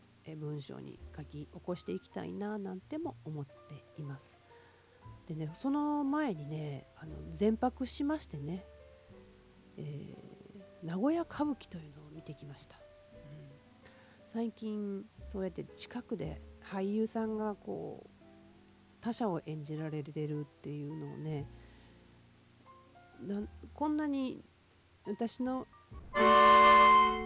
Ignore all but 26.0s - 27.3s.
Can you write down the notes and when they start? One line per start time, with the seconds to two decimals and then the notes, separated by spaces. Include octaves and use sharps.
26.15 A3 F#4 D5 C6